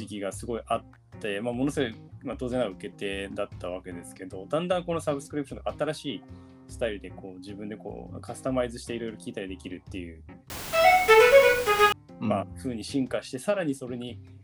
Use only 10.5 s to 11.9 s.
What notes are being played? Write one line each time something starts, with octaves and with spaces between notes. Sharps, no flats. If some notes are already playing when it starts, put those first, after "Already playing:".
E5
F#5
A4
B4
C#5
B4
G#4
G#4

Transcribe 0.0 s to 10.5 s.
時期がすごいあって、まあ、ものすごい、まあ、当然な受け手だったわけですけどだんだんこのサブスクリプションの新しいスタイルでこう自分でこうカスタマイズしていろいろ聞いたりできるっていう、